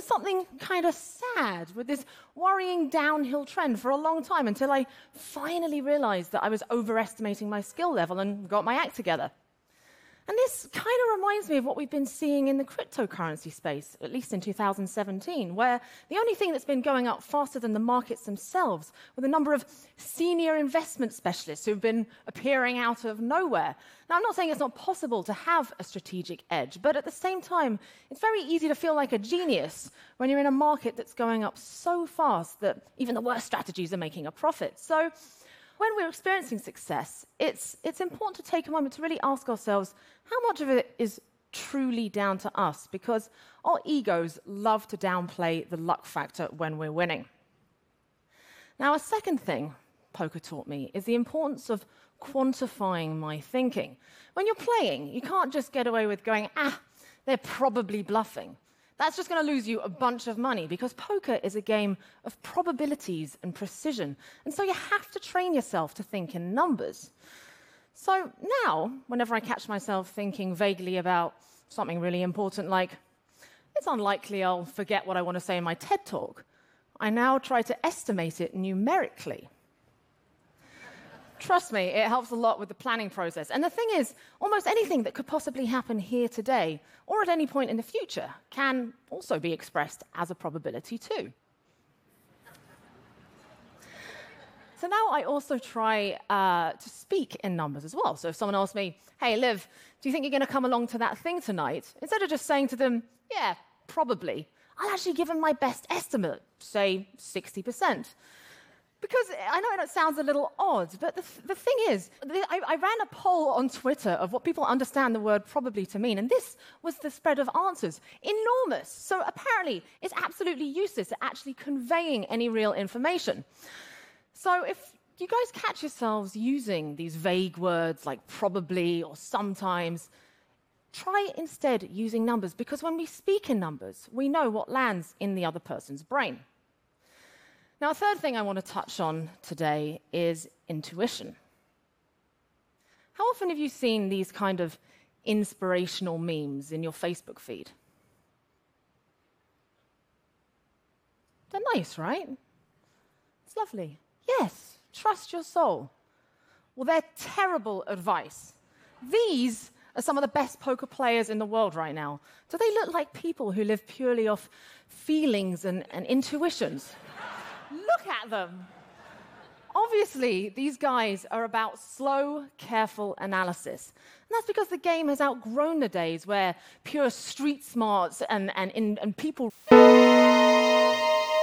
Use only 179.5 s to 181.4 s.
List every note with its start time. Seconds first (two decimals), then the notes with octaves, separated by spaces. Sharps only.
179.71 B3 A4 D#5 A#5 C6